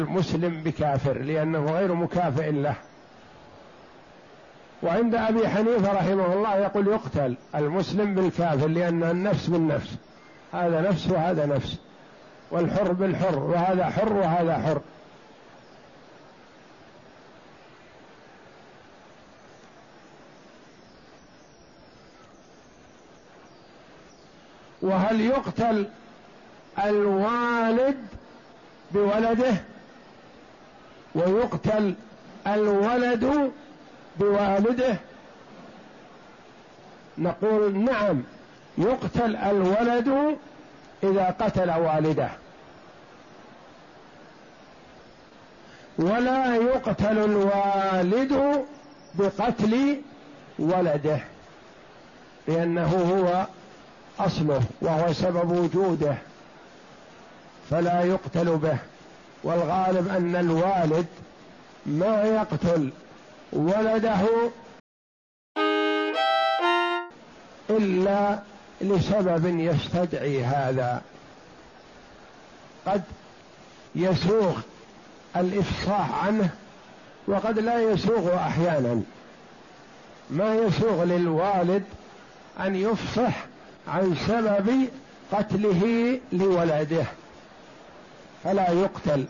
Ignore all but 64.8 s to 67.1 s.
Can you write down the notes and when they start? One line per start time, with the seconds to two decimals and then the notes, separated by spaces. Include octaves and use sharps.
65.56 D#4 G#4
66.14 E5 G5
66.61 F4 A#5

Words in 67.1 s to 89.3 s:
إلا لسبب يستدعي هذا. قد يسوغ الإفصاح عنه وقد لا يسوغ أحيانا. ما يسوغ للوالد أن يفصح عن سبب قتله لولده. فلا يقتل